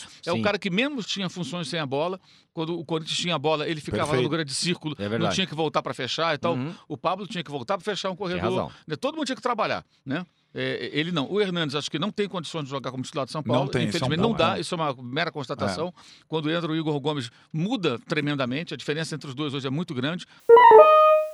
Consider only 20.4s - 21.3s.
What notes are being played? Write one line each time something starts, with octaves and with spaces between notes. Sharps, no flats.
A#4
B5
A#5
A4
D#5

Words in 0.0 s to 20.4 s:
Isso, é o sim. cara que menos tinha funções sem a bola. Quando o Corinthians tinha a bola, ele ficava lá no Perfeito. grande círculo, É não tinha que voltar para fechar e tal. Uhum. O Pablo tinha que voltar para fechar um corredor. razão. né? Todo mundo tinha que trabalhar, né? É, ele não. O Hernandes acho que não tem condições de jogar como titular de São Paulo. Não tem, Infelizmente São não Paulo, dá. é. Isso é uma mera constatação. Quando entra o Igor Gomes, muda tremendamente. A diferença entre os dois hoje é muito grande.